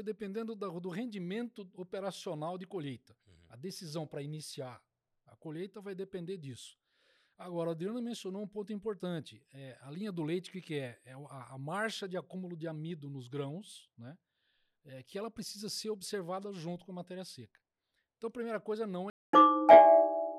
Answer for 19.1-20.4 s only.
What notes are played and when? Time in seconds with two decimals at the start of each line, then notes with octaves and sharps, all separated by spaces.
19.33 D#4 E4 C5 D6
19.69 E4 G4 D5 E5 G#5